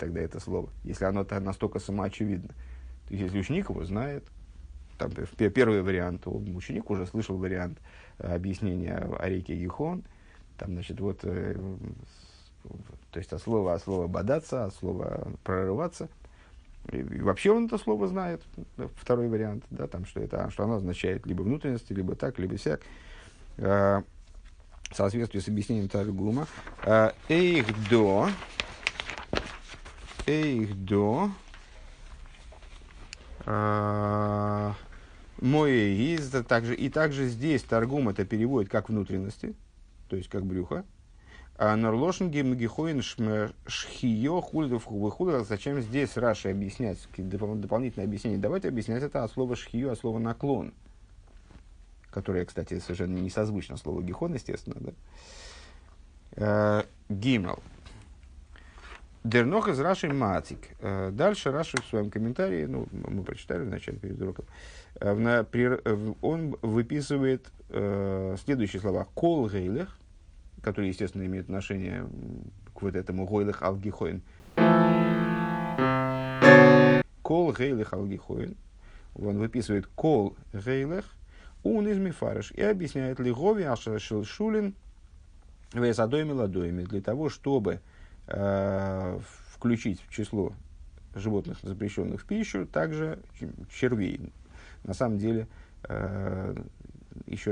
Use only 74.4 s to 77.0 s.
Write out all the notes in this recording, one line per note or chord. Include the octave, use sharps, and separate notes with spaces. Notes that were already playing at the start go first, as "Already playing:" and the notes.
E3 F3 A3 A4
C3
B2 D3 C5 C#5 G#6 A6